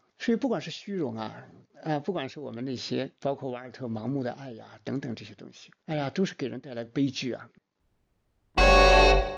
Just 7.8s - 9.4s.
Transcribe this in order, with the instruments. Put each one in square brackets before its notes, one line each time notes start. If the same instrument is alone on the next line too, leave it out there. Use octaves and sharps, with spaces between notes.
[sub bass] F#1 [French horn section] D2 G2 [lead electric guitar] F#4 [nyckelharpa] C#5